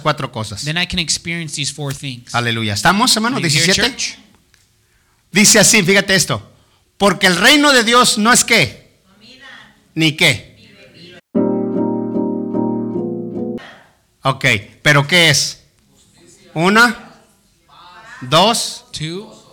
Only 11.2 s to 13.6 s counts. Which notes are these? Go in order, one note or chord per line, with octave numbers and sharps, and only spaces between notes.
A#2 G3 C4 D#4
A#2 G3 C4 D#4
A#2 G3 C4 D#4
A#2 G3 C4 D#4
A#2 F3 G#3 B3
A#2 F3 G#3 B3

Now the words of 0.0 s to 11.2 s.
cuatro cosas. then I can experience these four things. Aleluya. ¿Estamos, hermano? Are you here, 17. church? Dice así, fíjate esto. Porque el reino de Dios no es qué. Ni qué.